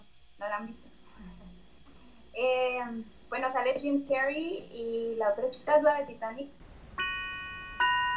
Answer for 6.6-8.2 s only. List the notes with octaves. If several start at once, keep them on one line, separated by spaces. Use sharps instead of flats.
C#6 F#6 A#6 D#7 F#7
B5 F#6 A#6 F7